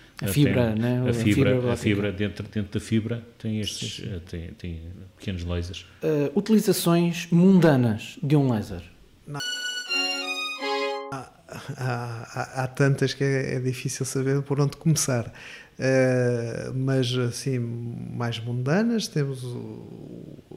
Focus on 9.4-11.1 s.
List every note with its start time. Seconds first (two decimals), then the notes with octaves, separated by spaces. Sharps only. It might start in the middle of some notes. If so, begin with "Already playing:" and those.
Already playing: F#6
9.89 C#4 F#4 F6
10.24 D#6
10.60 C#4 G#4 C6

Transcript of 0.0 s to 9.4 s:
a fibra, tem, né? a, fibra, a fibra, a fibra dentro, dentro da fibra tem estes sim, sim. Eh, tem, tem pequenos lasers. Uh, utilizações mundanas de um laser? Não,